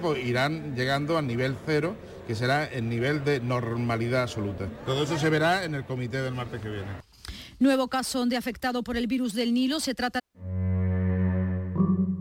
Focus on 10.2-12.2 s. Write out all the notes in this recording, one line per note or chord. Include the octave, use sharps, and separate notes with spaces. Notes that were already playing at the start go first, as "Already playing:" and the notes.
F#2
E3 F#3 G3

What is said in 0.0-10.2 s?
pues irán llegando al nivel cero, que será el nivel de normalidad absoluta. Todo eso se verá en el comité del martes que viene. Nuevo caso de afectado por el virus del Nilo. Se trata